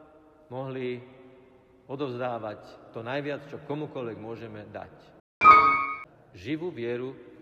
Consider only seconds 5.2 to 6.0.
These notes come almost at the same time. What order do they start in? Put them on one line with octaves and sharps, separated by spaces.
D7 D#6 C#6 C#7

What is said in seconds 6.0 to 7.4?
Živú vieru